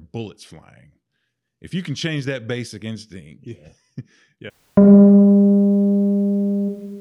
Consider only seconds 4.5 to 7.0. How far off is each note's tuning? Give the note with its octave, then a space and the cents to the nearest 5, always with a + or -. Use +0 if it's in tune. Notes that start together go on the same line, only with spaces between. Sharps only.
G3 +40